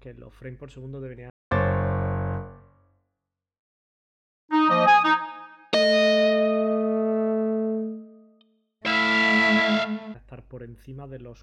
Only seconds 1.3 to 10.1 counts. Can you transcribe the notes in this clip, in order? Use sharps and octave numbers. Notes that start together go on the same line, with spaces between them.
F#1 C5 C#5 D6 A6
D#4
F3 A#3 D#5
G#5 D#6
D#4
A3 D#5
A3 E4 E5 F5